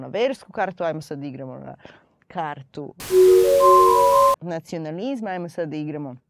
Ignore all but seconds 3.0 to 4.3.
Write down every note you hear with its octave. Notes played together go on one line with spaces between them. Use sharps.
F#4
A#4
C#5
F#4 C6
A#4
B5
C#5
C#5 C6